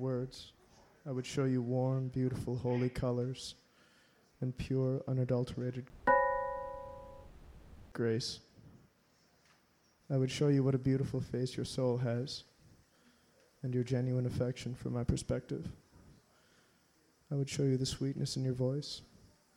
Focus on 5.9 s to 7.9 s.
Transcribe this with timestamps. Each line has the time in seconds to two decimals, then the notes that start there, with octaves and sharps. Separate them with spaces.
6.07 C5 C#5 G#5 B5 F#6 A#6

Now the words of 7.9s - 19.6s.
grace. I would show you what a beautiful face your soul has and your genuine affection for my perspective. I would show you the sweetness in your voice,